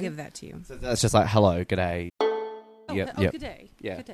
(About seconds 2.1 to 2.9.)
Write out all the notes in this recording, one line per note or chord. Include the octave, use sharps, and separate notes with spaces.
A3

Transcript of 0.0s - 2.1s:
give that to you. So that's just like hello, g'day.